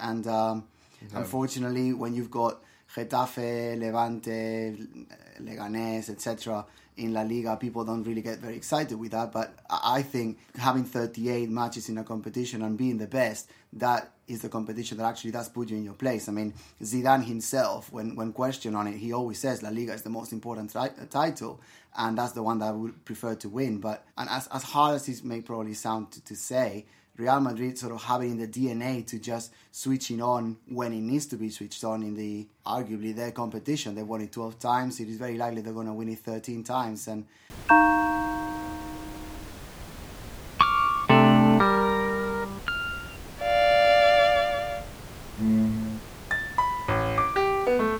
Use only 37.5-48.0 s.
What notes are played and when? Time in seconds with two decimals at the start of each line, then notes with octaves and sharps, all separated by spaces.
37.69 D#4 F5 A#5 C#6 G6 E7
40.61 C#6 D6 F6
41.09 C3 A3 D4 A4
41.60 G3 A#4
42.68 F6
43.42 D5 F5
45.37 A2
46.31 A6
46.58 B5
46.88 A1
47.18 D6
47.36 G4
47.67 B3
47.79 A3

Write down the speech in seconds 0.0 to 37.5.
And um, yeah. unfortunately, when you've got Getafe, Levante, Leganés, etc in La Liga, people don't really get very excited with that. But I think having 38 matches in a competition and being the best, that is the competition that actually does put you in your place. I mean, Zidane himself, when, when questioned on it, he always says La Liga is the most important tri- title, and that's the one that I would prefer to win. But and as, as hard as it may probably sound to, to say, Real Madrid sort of having the DNA to just switching on when it needs to be switched on in the arguably their competition. They've won it 12 times. It is very likely they're going to win it 13 times. And,